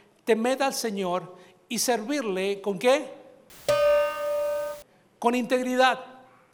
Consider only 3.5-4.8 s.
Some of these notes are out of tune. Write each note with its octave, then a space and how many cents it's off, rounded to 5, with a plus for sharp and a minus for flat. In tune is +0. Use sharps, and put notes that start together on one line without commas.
D#4 -20 D5 +0